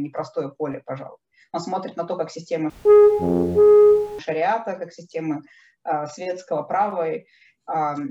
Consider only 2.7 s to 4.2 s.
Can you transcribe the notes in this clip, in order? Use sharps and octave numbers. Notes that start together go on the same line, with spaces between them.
G#4
F2
G#4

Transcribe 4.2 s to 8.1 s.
шариата, как системы э, светского права и, э,